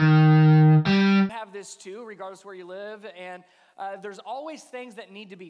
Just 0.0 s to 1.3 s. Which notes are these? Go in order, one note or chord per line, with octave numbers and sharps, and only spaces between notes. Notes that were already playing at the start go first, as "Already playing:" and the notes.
Already playing: D#3
G3